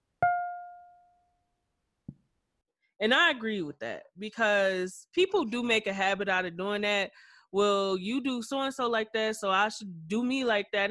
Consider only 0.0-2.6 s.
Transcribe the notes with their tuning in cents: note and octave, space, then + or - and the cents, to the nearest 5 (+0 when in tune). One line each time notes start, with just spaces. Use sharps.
F5 +25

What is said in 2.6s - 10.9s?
And i agree with that because people do make a habit out of doing that. Well you do so and so like that so i should do me like that.